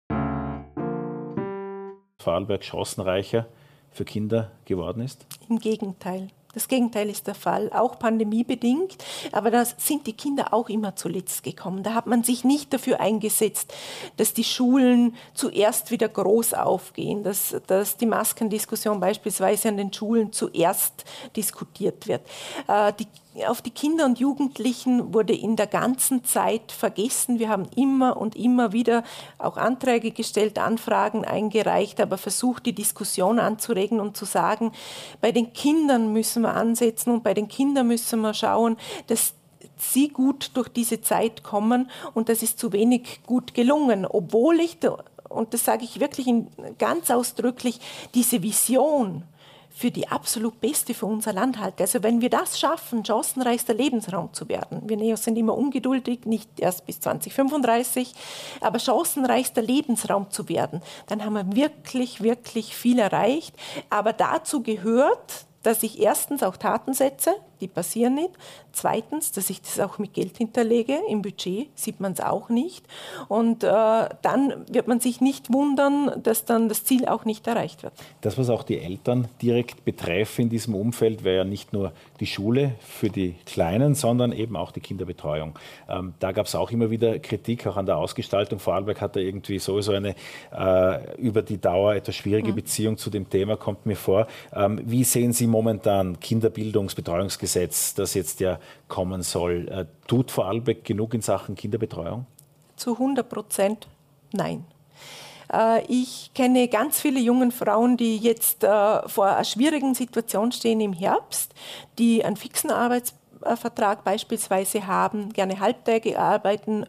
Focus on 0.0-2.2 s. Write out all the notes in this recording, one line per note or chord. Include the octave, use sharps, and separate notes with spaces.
D2 C#3
D3 F3 A#3
G3